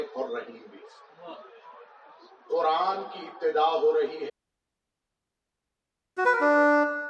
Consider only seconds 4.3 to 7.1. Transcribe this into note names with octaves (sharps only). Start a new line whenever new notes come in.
F#4
B4
A#4
D4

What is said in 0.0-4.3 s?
اور رحیم بھی ہے۔ قرآن کی ابتدا ہو رہی